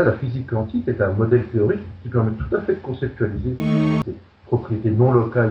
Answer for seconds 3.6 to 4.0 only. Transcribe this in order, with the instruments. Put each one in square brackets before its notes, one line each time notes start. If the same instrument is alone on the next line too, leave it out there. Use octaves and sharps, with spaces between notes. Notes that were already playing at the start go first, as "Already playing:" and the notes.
Already playing: [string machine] D#2 D#3 A3 D#4 C#6